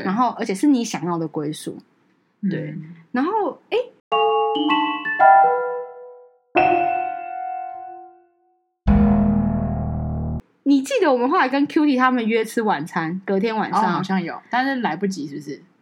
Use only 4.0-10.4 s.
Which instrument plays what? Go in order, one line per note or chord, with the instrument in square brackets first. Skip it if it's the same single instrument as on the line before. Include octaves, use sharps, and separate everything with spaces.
[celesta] A4 F5 G#5 C#6 F7
D4 D#4 F#7 G7
A5 C6 C#6 B6 E7 F#7
A6
D#5 E5 F#5 G5 B5 F6
B4
[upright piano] F4 F5 F#5 E7
[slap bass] D#1 [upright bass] G#3